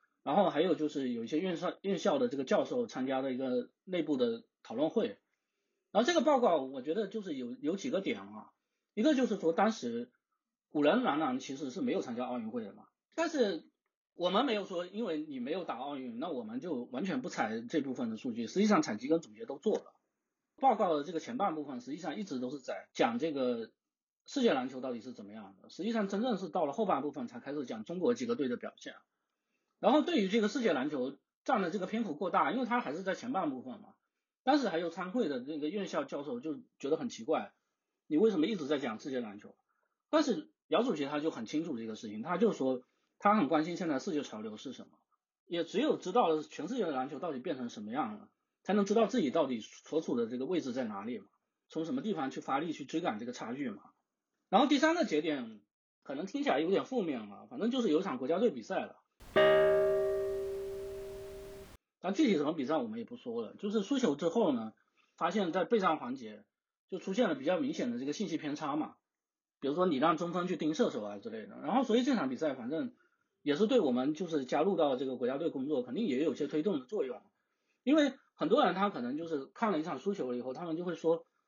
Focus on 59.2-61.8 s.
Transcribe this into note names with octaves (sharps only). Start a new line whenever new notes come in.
G4 C#5 D#5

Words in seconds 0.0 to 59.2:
然后还有就是有一些院校院校的这个教授参加了一个内部的讨论会。然后这个报告我觉得就是有有几个点啊，一个就是说当时古人男篮其实是没有参加奥运会的嘛，但是我们没有说因为你没有打奥运，那我们就完全不采这部分的数据。实际上采集跟总结都做了，报告的这个前半部分实际上一直都是在讲这个。世界篮球到底是怎么样的？实际上，真正是到了后半部分才开始讲中国几个队的表现。然后，对于这个世界篮球占的这个篇幅过大，因为它还是在前半部分嘛。当时还有参会的那个院校教授就觉得很奇怪，你为什么一直在讲世界篮球？但是姚主席他就很清楚这个事情，他就说他很关心现在世界潮流是什么，也只有知道了全世界的篮球到底变成什么样了，才能知道自己到底所处的这个位置在哪里嘛，从什么地方去发力去追赶这个差距嘛。然后第三个节点可能听起来有点负面啊，反正就是有一场国家队比赛了，